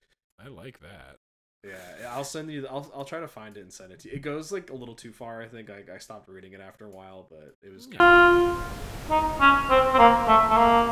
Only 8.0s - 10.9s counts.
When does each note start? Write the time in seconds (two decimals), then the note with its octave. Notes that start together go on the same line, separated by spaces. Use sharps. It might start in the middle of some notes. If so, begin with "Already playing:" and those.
Already playing: F4
9.10 D#4
9.40 C#4
9.70 C4
9.94 C4
9.99 A#3
10.28 A3
10.50 A3
10.57 A#3